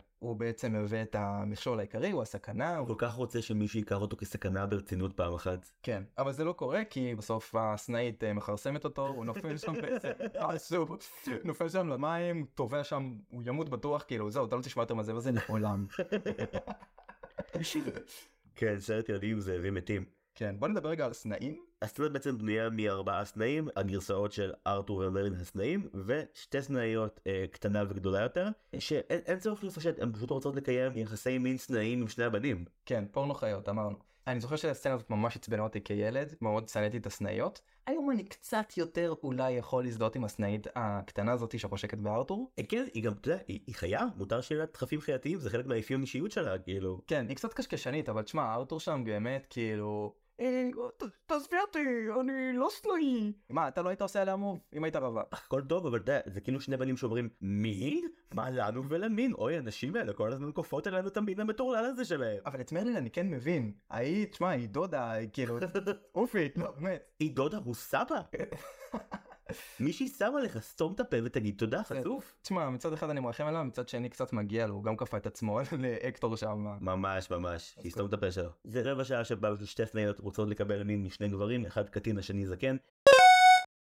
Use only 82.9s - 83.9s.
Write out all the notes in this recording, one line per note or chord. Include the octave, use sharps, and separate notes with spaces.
C#5
C5
F#5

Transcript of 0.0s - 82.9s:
הוא בעצם מביא את המכשול העיקרי, הוא הסכנה, הוא כל כך רוצה שמישהו ייקח אותו כסכנה ברצינות פעם אחת. כן, אבל זה לא קורה כי בסוף הסנאית אה, מכרסמת אותו, הוא נופל שם בעצם, אה, נופל שם למים, טובע שם, הוא ימות בטוח, כאילו זהו, אתה לא תשמע יותר מה זה וזה לעולם. כן, סרט ילדים זאבים מתים. כן, בוא נדבר רגע על סנאים. הסצנה בעצם בנויה מארבעה סנאים, הגרסאות של ארתור ומרלין הסנאים, ושתי סנאיות אה, קטנה וגדולה יותר, שאין אין צורך לפשט, הן פשוט רוצות לקיים יחסי מין סנאים עם שני הבנים. כן, פורנו חיות, אמרנו. אני זוכר שהסצנה הזאת ממש עצבנה אותי כילד, מאוד שנאתי את הסנאיות. היום אני קצת יותר אולי יכול להזדהות עם הסנאית הקטנה הזאתי שחושקת בארתור. אה, כן, היא גם, אתה יודע, היא, היא חיה, מותר שיהיה לה דחפים חייתיים, זה חלק מהאפיון אישיות שלה, כאילו. כן, היא קצת קשקשנית, אבל תשמע, ארתור שם באמת, כאילו... אה, ת- תעזבי אותי, אני לא סלעי. מה, אתה לא היית עושה עליה מוב אם היית רווק. הכל טוב אבל אתה יודע זה כאילו שני בנים שאומרים מין? מה לנו ולמין? אוי הנשים האלה כל הזמן כופות עלינו את המין המטורלל הזה שלהם. אבל את מרלין אני כן מבין. ההיא, תשמע, היא דודה, היא כאילו, אופי, לא, באמת. היא דודה הוא סבא? מישהי שמה לך סתום את הפה ותגיד תודה חצוף. תשמע, מצד אחד אני מרחם עליו, מצד שני קצת מגיע לו, הוא גם כפה את עצמו לאקטור שם. ממש ממש, שיסתום את הפה שלו. זה רבע שעה שבה שתי סנאיות רוצות לקבל מין משני גברים, אחד קטין השני זקן.